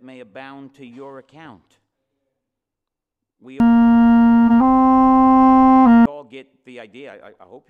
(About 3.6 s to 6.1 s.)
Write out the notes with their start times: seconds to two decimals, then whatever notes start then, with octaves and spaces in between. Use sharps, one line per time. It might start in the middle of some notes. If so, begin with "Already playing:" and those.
Already playing: A#3
4.49 A#3
4.60 C4
5.86 A#3